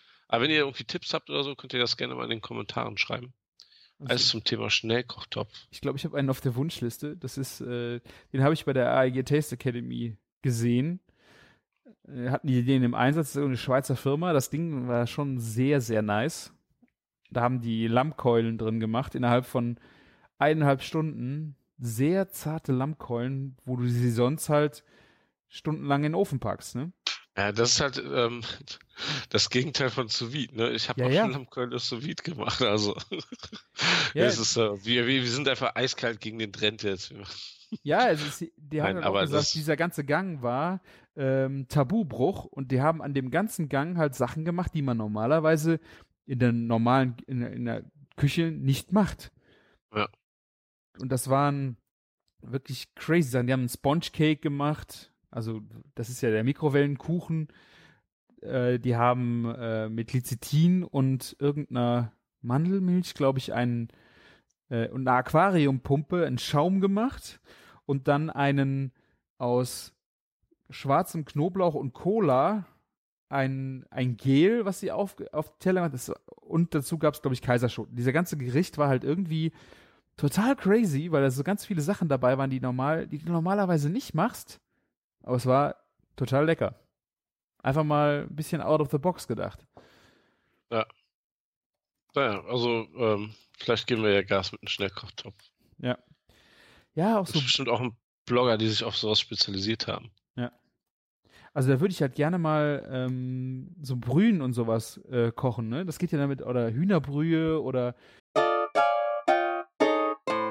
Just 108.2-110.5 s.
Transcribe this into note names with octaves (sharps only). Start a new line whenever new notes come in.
F4 A4 D5 D#5
C#5 D5 F5 G#5
F4 C#5 D#5 G5
D#4 G#4 A4 C#5 D#5
A2 C5